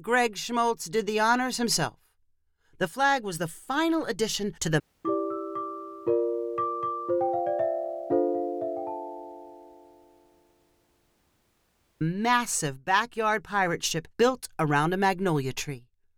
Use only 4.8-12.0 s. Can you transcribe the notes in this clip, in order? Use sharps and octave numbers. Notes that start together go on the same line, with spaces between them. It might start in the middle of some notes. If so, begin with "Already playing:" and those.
E4 G4 D5 D6
E6
D6
F4 A#4 D5
D6
D6
F4 C5
G5
F5
D5
E5
D4 F4 A4 C5 F5
F5
E5
G5
A5